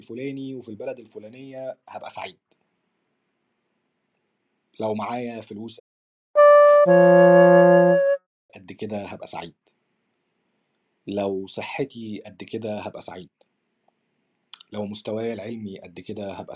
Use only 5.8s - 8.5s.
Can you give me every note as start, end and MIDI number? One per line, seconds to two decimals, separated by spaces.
6.37 6.83 74
6.87 7.93 53
6.87 8.14 73